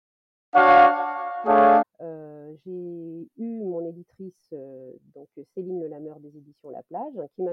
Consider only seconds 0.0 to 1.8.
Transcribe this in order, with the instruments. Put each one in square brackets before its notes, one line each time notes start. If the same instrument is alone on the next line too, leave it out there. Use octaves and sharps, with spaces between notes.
[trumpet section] D4 F#4 C#5 F5
A3 D4 G#4 C#5 F5